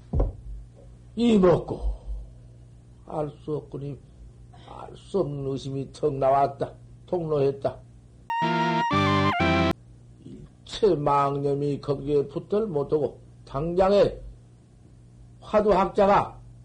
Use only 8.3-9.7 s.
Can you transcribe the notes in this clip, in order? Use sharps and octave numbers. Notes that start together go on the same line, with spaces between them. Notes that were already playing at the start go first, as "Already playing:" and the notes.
Already playing: A#5
E3 A#3 F4
G2 D3 G3 D4 D6
C6
C6
F5
F2 E3 G3 C4 E4 G5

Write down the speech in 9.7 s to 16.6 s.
일체 망념이 거기에 붙들 못하고 당장에 화두학자가